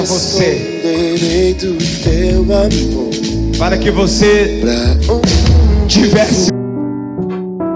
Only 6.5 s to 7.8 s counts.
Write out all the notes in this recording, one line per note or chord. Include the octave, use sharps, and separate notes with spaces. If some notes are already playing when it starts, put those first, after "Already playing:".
Already playing: B2 G3
D4
F#3
E4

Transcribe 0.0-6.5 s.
você para que você tivesse